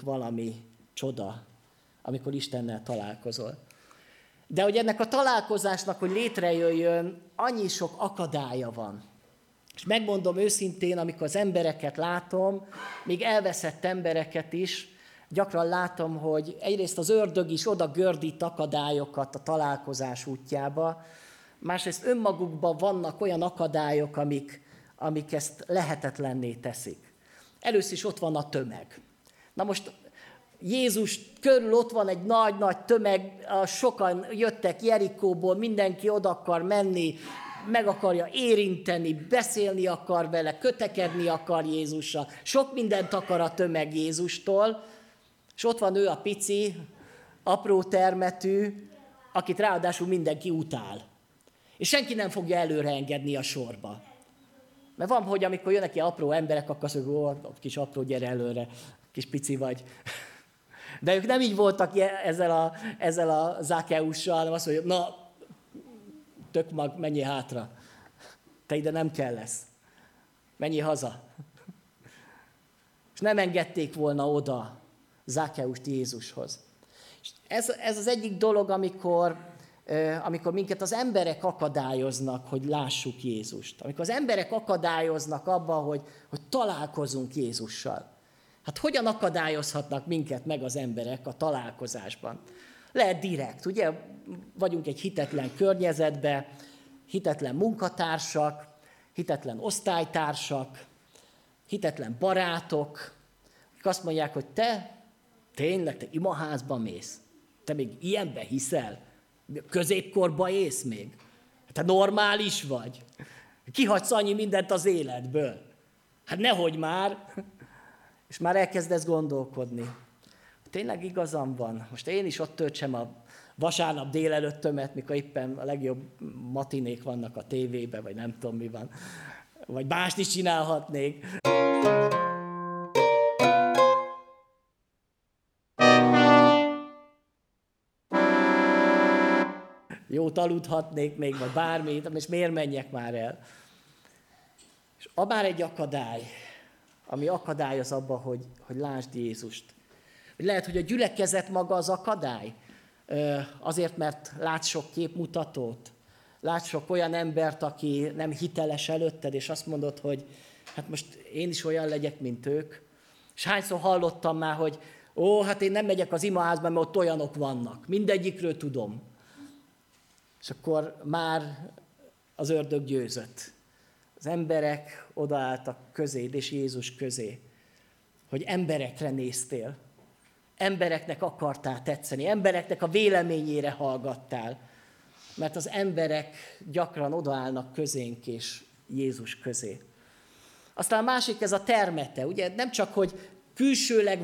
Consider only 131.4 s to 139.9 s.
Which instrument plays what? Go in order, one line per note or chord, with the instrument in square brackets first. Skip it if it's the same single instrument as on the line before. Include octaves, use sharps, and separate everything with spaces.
[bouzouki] C#4 F4 A#4
C#3 G#3
F3
A#4 C5 D5
B3 D#4 F4
C5 G#5
[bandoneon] B2 D#3 B3 [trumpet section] G4 D5 D#5
[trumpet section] D4
[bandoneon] F#3 G3 C4 D4 E4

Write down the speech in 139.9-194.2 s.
jót aludhatnék még, vagy bármit, és miért menjek már el? És a már egy akadály, ami akadályoz abba, hogy, hogy lásd Jézust. Lehet, hogy a gyülekezet maga az akadály, azért, mert látsz sok képmutatót, látsz sok olyan embert, aki nem hiteles előtted, és azt mondod, hogy hát most én is olyan legyek, mint ők. És hányszor hallottam már, hogy ó, hát én nem megyek az imaházba, mert ott olyanok vannak. Mindegyikről tudom. És akkor már az ördög győzött. Az emberek odaálltak közéd és Jézus közé, hogy emberekre néztél. Embereknek akartál tetszeni, embereknek a véleményére hallgattál. Mert az emberek gyakran odaállnak közénk és Jézus közé. Aztán a másik ez a termete, ugye nem csak, hogy külsőleg